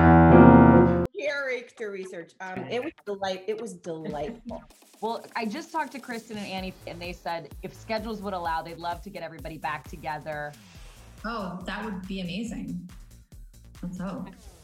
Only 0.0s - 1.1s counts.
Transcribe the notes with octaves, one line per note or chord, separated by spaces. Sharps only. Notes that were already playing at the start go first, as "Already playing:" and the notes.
Already playing: E2
C3 F3 A#3
F3